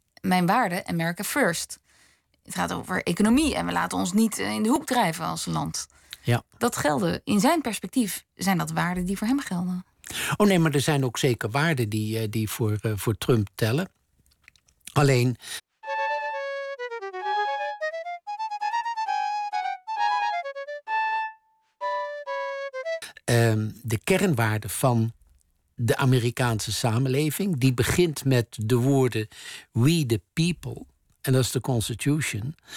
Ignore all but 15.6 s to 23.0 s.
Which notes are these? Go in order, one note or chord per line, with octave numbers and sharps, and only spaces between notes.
C#5 A5
C#5
D5
D5
C#5
B4
A#4
G4
F#4
G4 G#5
G#4
C#5
D5
D#5
E5
F5
G#5
A5
G#5
G#5 A5
A#5
A#5
A5
G5 G#5
F#5 G#5
G5
A5
G#5 A#5
B5
A#5
F5
C#5
C#5
D5
A5
D5 B5
C#5 B5
C5
E5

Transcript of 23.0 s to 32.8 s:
ehm, de kernwaarde van de Amerikaanse samenleving, die begint met de woorden we the people. En dat is de Constitution.